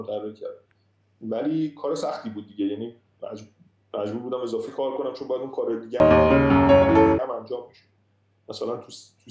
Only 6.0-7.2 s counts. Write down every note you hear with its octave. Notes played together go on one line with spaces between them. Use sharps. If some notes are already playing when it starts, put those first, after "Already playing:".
Already playing: D#2 D#3 C5 C#5 D#5
D#2
C#3
F#2
F#2 C#5
C#5
E3
A4